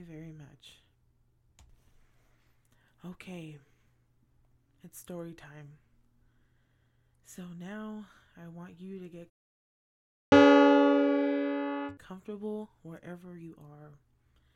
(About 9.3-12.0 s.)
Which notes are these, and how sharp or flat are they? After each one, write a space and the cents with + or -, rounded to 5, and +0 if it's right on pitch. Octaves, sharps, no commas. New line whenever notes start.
C#4 +40 G#4 +0 B4 +0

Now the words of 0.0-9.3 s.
very much. Okay, it's story time. So now I want you to get